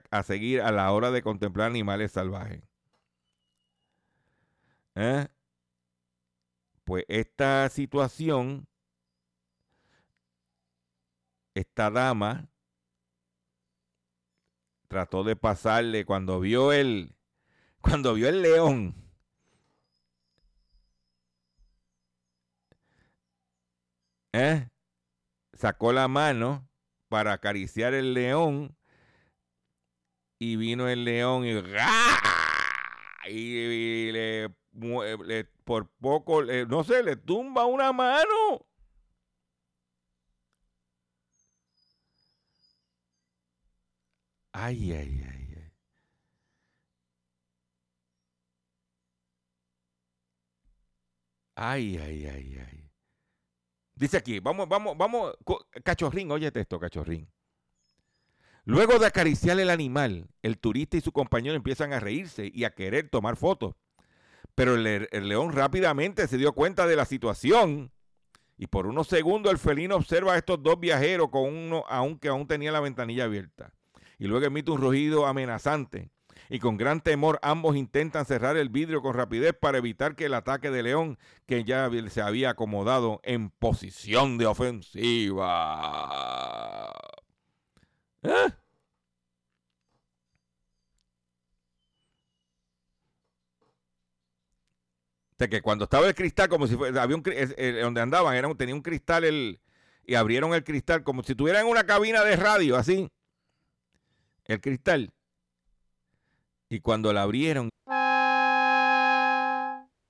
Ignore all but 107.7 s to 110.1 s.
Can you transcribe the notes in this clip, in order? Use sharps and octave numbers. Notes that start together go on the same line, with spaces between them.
C4 G#5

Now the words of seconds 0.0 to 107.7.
a seguir a la hora de contemplar animales salvajes. ¿Eh? Pues esta situación, esta dama trató de pasarle cuando vio el cuando vio el león. ¿eh? Sacó la mano para acariciar el león y vino el león y, y, le, por poco, no sé, le tumba una mano. Ay, ay, ay, ay. Ay, ay, ay, ay. Dice aquí, vamos, vamos, vamos, cachorrín, óyete esto, cachorrín. Luego de acariciar el animal, el turista y su compañero empiezan a reírse y a querer tomar fotos. Pero el, el, león rápidamente se dio cuenta de la situación y por unos segundos el felino observa a estos dos viajeros con uno, aunque aún tenía la ventanilla abierta y luego emite un rugido amenazante. Y con gran temor ambos intentan cerrar el vidrio con rapidez para evitar que el ataque de León, que ya se había acomodado en posición de ofensiva. ¿Eh? Que cuando estaba el cristal, como si fuera, un, donde andaban, tenía un cristal y abrieron el cristal como si tuvieran una cabina de radio, así el cristal. Y cuando la abrieron